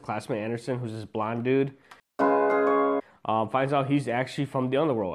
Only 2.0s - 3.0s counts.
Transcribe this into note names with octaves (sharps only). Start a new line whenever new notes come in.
C#3 G#3 F4 B4
G#4 F5
C#5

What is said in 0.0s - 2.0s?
classmate Anderson, who's this blonde dude,